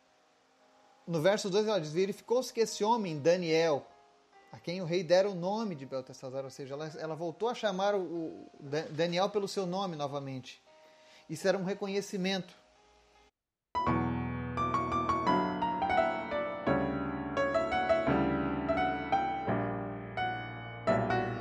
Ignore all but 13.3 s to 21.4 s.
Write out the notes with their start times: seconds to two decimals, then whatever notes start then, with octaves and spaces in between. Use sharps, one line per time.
13.75 B5
13.86 E2 B2 F#3 C#6
14.57 D6
14.74 C#6
14.92 D6
15.09 C#6
15.26 G1 G2 F#3 B5
15.62 A#5
15.82 G5
15.90 F#5
15.97 E5
16.31 D5
16.67 D2 C#3 G3 C#5
17.37 C#5
17.54 E5
17.72 F#5
17.89 E5
18.07 D2 C#3 E3 G3
18.69 E5
18.77 F#5
19.12 G5
19.47 A#1 A#2 G3
20.17 F#5
20.87 B1 A#2 G3 E5
21.10 F#4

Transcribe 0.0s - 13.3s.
no verso 2 ela diz: Verificou-se que esse homem, Daniel, a quem o rei dera o nome de Beltesazar, ou seja, ela, ela voltou a chamar o, o Daniel pelo seu nome novamente. Isso era um reconhecimento